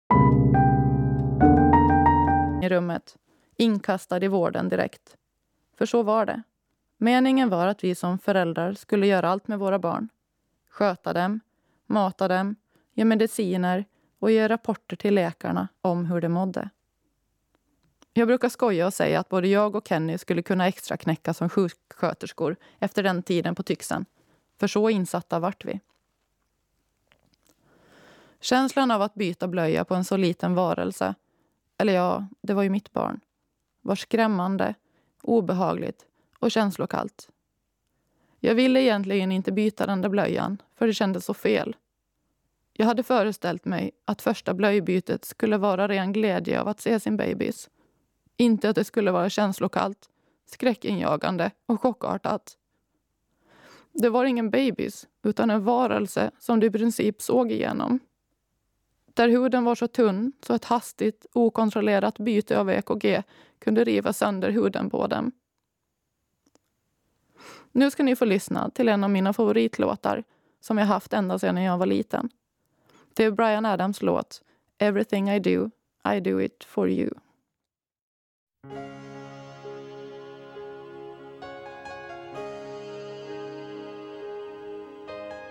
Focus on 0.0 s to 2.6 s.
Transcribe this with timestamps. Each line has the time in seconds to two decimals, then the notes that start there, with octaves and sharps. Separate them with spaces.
0.10 C#2 B2 G3 A#3 B5
0.54 G5
1.41 E2 D3 A#3 F#5
1.57 G5
1.73 A#5
1.90 G5
2.06 A#5
2.27 G5